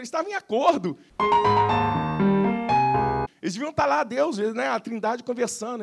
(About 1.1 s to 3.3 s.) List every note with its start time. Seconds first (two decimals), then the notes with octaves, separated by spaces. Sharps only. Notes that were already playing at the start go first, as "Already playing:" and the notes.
1.19 G#3 C6
1.32 A#5
1.45 G#2 B5
1.57 A#5
1.69 D#2 A5
1.95 D#3
2.19 G3
2.44 A#3
2.69 C3 G#5
2.94 C#2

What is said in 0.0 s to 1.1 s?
Eles estavam em acordo.